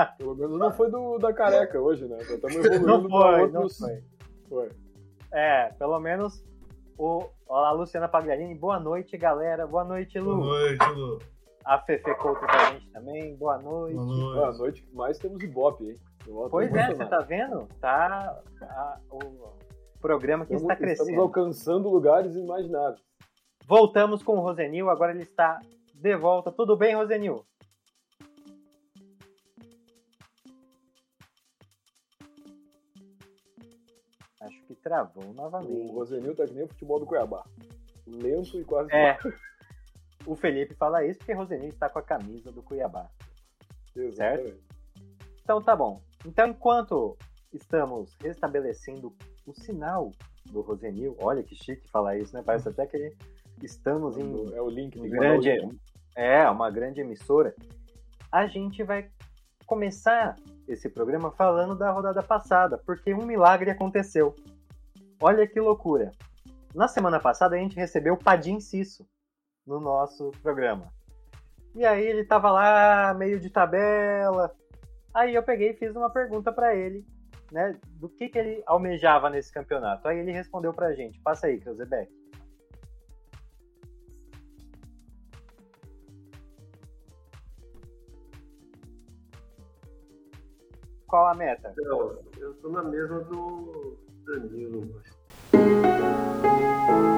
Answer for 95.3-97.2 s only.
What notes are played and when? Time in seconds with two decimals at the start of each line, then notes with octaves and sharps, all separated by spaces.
95.54 B2 G#3
95.84 F#4
95.99 A3 C#4 G#4
96.44 C#3 G#4
96.88 E3 A3 E4 A4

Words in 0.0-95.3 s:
Pelo menos não foi do, da careca hoje, né? Estamos evoluindo Não foi, não outros. foi. Foi. É, pelo menos o. Olá, Luciana Pagliarini. Boa noite, galera. Boa noite, Lu. Boa noite, Lu. A Fefe Couto com a gente também. Boa noite. Boa noite. noite que mais temos Ibope, hein? Pois é, você tá vendo? Tá. a- o programa que Estamos, está crescendo. estamos alcançando lugares inimagináveis. Voltamos com o Rosenil, agora ele está de volta. Tudo bem, Rosenil? Acho que travou O novamente. Rosenil tá que nem o futebol do Cuiabá. Lento e quase É. O Felipe fala isso porque Rosenil está com a camisa do Cuiabá. Exatamente. Então tá bom. Então, enquanto estamos restabelecendo o sinal do Rosenil, olha que chique falar isso, né? Parece até que estamos em É o link. um tem que mandar o grande, é, uma grande emissora, a gente vai começar esse programa falando da rodada passada, porque um milagre aconteceu. Olha que loucura. Na semana passada a gente recebeu o Padim Cisso no nosso programa. E aí ele tava lá, meio de tabela. Aí eu peguei e fiz uma pergunta para ele, né, do que, que ele almejava nesse campeonato. Aí ele respondeu pra gente. Passa aí, Krausebeck. Qual a meta? Então, eu tô na mesma do Danilo.